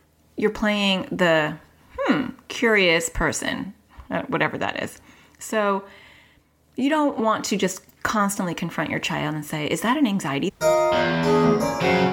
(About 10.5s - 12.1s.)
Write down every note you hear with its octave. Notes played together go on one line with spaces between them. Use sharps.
F4 A#4 D#5 F5
E2
D4 G#4
D2
A#2 C#4 D5
F#2 C#3 F3 F#4